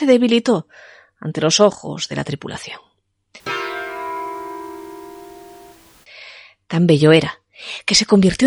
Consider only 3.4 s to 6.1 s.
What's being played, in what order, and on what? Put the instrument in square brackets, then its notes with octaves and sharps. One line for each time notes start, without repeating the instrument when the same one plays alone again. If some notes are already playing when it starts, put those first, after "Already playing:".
[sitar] A#3 F4 G4 [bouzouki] E4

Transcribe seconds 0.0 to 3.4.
debilitó ante los ojos de la tripulación.